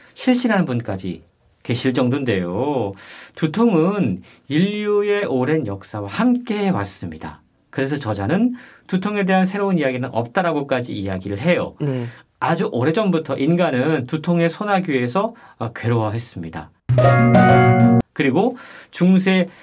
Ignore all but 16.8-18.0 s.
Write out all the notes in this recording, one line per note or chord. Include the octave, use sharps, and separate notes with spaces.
B2
D#5
B2 C#5 F5
A#3
F#3 D#5 F#5
B2 C#5 F5
A#2
A#3